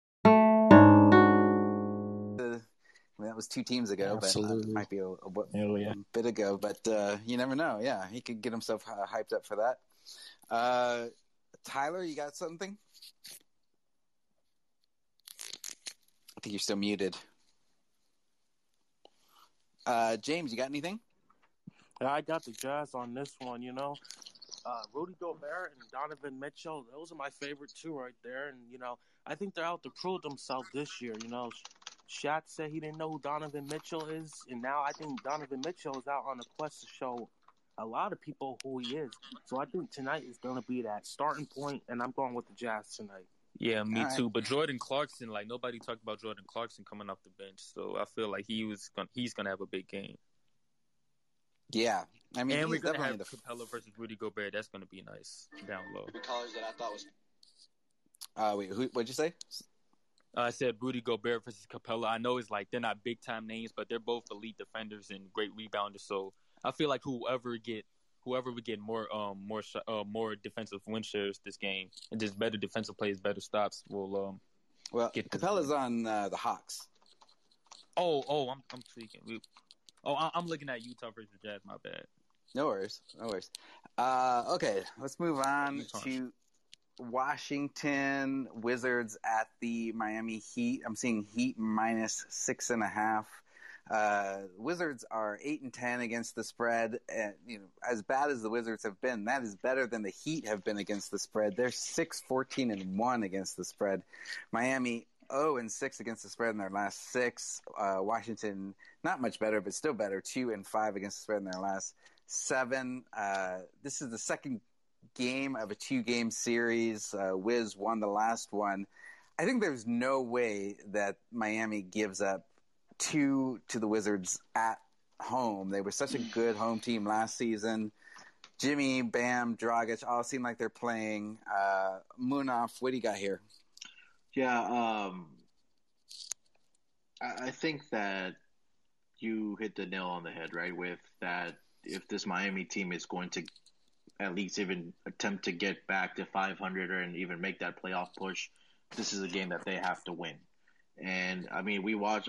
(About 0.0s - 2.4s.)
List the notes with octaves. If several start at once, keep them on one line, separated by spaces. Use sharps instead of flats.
A3
G#2 D4 C#5
F#4